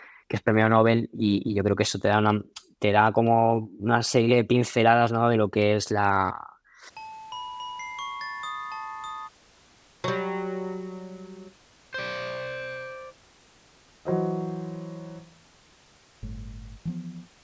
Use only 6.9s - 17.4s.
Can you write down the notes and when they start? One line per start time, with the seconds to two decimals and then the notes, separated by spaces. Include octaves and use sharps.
6.97 A5
7.32 B5
7.60 B5
7.79 C7
7.99 C#6
8.21 A6
8.43 D#6
8.72 A5
9.04 D#6
10.04 F#3 G3
11.94 C5 D5
14.05 E3 F#3 C5 D#5
16.23 G1 A2
16.85 E3 F3 B3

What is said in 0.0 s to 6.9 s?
que es premio Nobel y, yo creo que eso te da una, te da como una serie de pinceladas ¿no? de lo que es la,